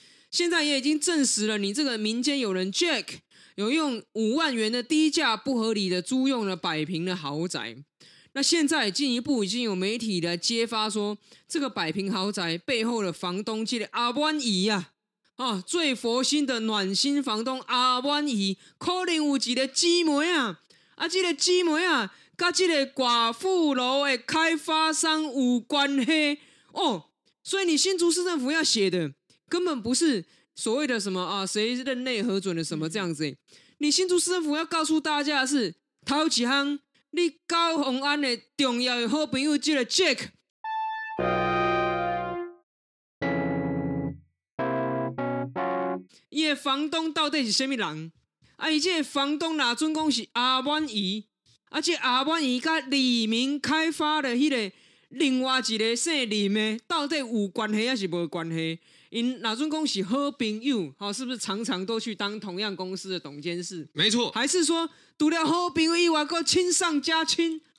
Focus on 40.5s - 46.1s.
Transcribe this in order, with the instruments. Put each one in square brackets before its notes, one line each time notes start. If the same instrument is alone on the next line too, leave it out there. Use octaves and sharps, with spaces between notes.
[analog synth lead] A5
[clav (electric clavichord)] B1 [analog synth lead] F4 [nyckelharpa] D#5 G5
[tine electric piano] F2 C#3 E3 C#4 B6
C3 A#3 E4 C5
B2 C#4
F#3 C#4 F4 F#4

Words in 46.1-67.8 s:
伊的房东到底是什么人？啊，伊这个房东哪准讲是阿万姨，而且阿万姨跟李明开发的迄个。另外一个姓林的，到底有关系还是无关系？因哪种公司好朋友？好，是不是常常都去当同样公司的董监事？没错，还是说除了好朋友以外，还亲上加亲，